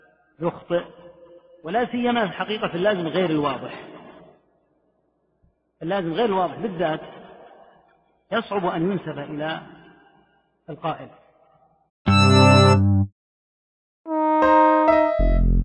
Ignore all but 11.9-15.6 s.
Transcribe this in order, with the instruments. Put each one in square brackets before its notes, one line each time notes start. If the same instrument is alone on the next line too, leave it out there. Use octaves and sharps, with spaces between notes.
[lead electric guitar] G2 [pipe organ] C3 D4 E6
[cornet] D#4
[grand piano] C5 A#5
D#5 E5
[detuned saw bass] F1